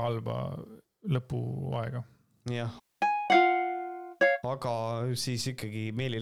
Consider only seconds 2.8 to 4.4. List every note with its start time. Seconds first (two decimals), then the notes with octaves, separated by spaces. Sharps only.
3.02 G#5
3.30 F4 F5 F#5
4.21 C#5 F5